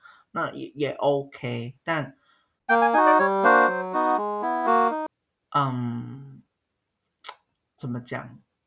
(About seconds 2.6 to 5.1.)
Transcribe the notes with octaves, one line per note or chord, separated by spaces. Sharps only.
A#3 G5
G#5
D#4 F#4 G#5
D5
G3 C#5
A#3 D4 F#4 C5
F#3
B3 D#4 F#4
G#3
B3 E4
A#3 F#4
D#4